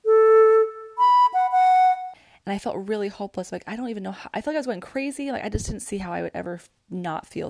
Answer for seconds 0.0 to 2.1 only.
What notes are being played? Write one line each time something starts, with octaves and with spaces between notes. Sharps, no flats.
A4
B5
F#5
F#5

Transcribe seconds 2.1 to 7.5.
And I felt really hopeless like I don't even know how I felt like I was going crazy like I just didn't see how I would ever not feel